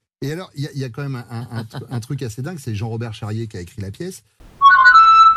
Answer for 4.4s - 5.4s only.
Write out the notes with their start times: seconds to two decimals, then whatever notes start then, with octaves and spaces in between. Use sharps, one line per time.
4.62 C#6
4.69 F#6
4.76 C6
4.83 F#6
4.90 E6